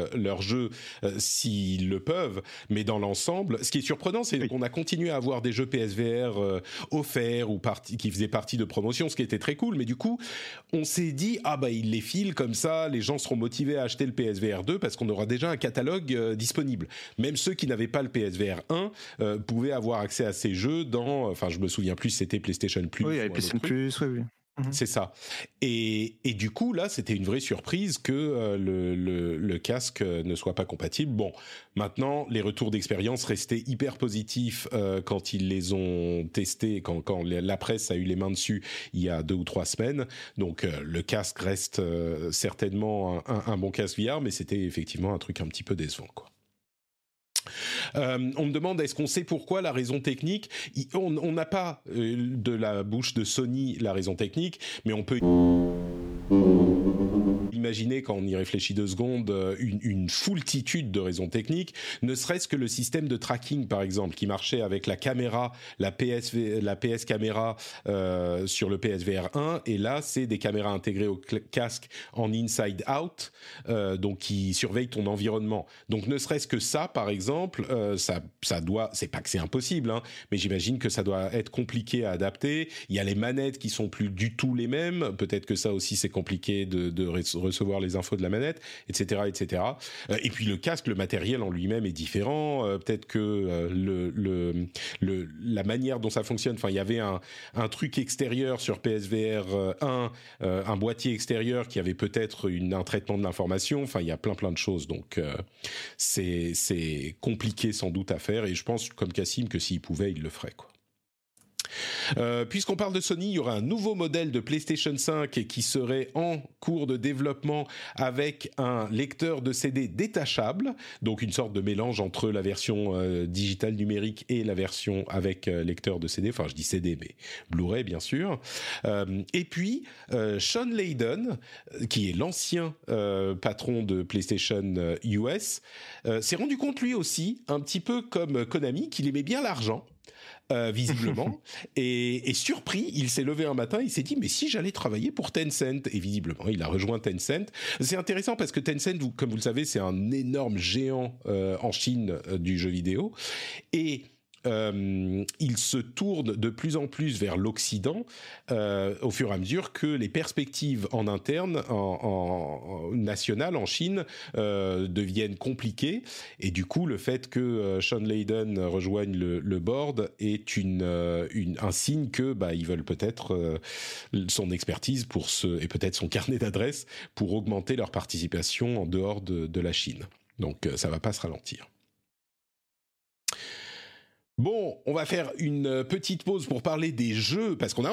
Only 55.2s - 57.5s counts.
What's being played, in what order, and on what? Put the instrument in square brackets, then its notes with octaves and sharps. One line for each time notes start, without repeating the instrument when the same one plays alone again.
[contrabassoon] F2
G2
F#2
F2
F#2
G2
G2
G#2
G2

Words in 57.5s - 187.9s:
imaginer quand on y réfléchit deux secondes euh, une, une foultitude de raisons techniques. Ne serait-ce que le système de tracking par exemple qui marchait avec la caméra, la PS la PS caméra euh, sur le PSVR 1, et là c'est des caméras intégrées au casque en inside out, euh, donc qui surveillent ton environnement. Donc ne serait-ce que ça par exemple, ça ça doit, c'est pas que c'est impossible Hein. Mais j'imagine que ça doit être compliqué à adapter. Il y a les manettes qui sont plus du tout les mêmes. Peut-être que ça aussi c'est compliqué de, de, recevoir les infos de la manette, etc., etc. Euh, et puis le casque, le matériel en lui-même est différent. Euh, peut-être que euh, le, le, le, la manière dont ça fonctionne. Enfin, il y avait un, un truc extérieur sur PSVR 1, un boîtier extérieur qui avait peut-être un traitement de l'information. Enfin, il y a plein plein de choses. Donc c'est compliqué sans doute à faire. Et je pense comme Cassim que s'il pouvait, il le ferait, quoi. Euh, Puisqu'on parle de Sony, il y aura un nouveau modèle de PlayStation 5 qui serait en cours de développement avec un lecteur de CD détachable, donc une sorte de mélange entre la version euh, digitale numérique et la version avec euh, lecteur de CD. Enfin, je dis CD, mais Blu-ray bien sûr. Et puis Sean Layden, qui est l'ancien patron de PlayStation US, s'est rendu compte lui aussi, un petit peu comme Konami, qu'il aimait bien l'argent euh, visiblement. et, et, surpris, il s'est levé un matin, il s'est dit mais si j'allais travailler pour Tencent? Et visiblement il a rejoint Tencent. C'est intéressant parce que Tencent, comme vous le savez, c'est un énorme géant euh, en Chine euh, du jeu vidéo et euh, il se tourne de plus en plus vers l'Occident euh, au fur et à mesure que les perspectives en interne, en, en, en national, en Chine, euh, deviennent compliquées. Et du coup, le fait que euh, Sean Layden rejoigne le, le board est une, euh, une, un signe que bah, ils veulent peut-être euh, son expertise pour et peut-être son carnet d'adresses pour augmenter leur participation en dehors de, de la Chine. Donc ça va pas se ralentir. Bon, on va faire une euh, petite pause pour parler des jeux, parce qu'on a